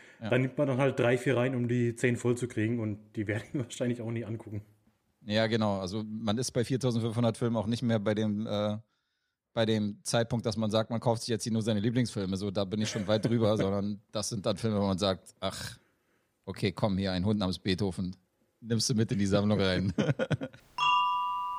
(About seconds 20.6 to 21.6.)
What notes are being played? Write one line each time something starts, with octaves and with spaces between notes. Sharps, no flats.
B5 D6 F7